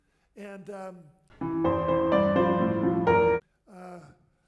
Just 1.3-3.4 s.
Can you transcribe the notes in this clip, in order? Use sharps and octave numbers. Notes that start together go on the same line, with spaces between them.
E3
E2 C5
E3 C5
G2 D5
F3 C5
A2
F3
E2 A#4